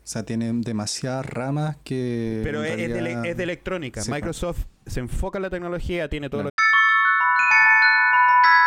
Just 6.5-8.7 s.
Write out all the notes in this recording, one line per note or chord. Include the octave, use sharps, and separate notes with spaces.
E6 A6 C#7
C#6
E6
F#6
B5
F#6 D#7
A5 A6 C#7
A5
F#6
B5
B5
B5
E6 G#6 B6